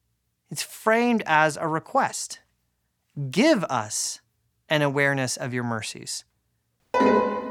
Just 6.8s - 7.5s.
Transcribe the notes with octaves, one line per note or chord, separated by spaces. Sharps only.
B4
G#3
B4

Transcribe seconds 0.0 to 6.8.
It's framed as a request. Give us an awareness of your mercies.